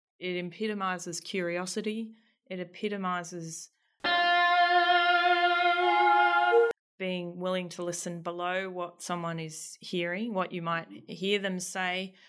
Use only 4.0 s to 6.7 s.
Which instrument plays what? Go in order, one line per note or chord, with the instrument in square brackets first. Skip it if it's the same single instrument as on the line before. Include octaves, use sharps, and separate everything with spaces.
[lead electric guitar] F4
[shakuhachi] G#5
A#4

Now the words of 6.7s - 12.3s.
being willing to listen below what someone is hearing, what you might hear them say,